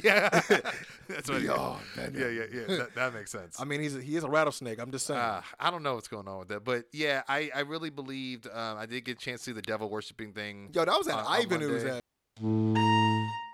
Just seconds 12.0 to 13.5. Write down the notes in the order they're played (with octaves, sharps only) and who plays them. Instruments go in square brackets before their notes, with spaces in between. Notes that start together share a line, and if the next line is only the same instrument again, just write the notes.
[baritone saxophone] A2
[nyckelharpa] A#5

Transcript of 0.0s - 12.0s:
Yeah, that's what. Yo, yeah, Venom. yeah, yeah, yeah. That, that makes sense. I mean, he's a, he is a rattlesnake. I'm just saying. Uh, I don't know what's going on with that, but yeah, I, I really believed. Um, I did get a chance to see the devil worshiping thing. Yo, that was that on- on Ivan ooze Monday.